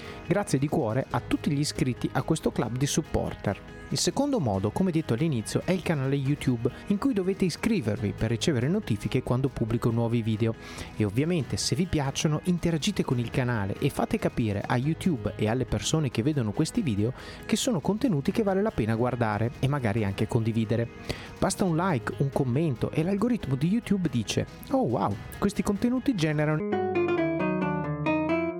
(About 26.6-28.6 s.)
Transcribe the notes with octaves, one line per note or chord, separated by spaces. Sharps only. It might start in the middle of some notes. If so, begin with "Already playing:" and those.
Already playing: G#3
G2 F#4
D3 F4
F4
D#2 E4
F#3 D#4
D#2 D4
D3
F2 D#4
F3 E4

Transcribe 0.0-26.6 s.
Grazie di cuore a tutti gli iscritti a questo club di supporter. Il secondo modo, come detto all'inizio, è il canale YouTube in cui dovete iscrivervi per ricevere notifiche quando pubblico nuovi video. E ovviamente se vi piacciono interagite con il canale e fate capire a YouTube e alle persone che vedono questi video che sono contenuti che vale la pena guardare e magari anche condividere. Basta un like, un commento e l'algoritmo di YouTube dice Oh wow, questi contenuti generano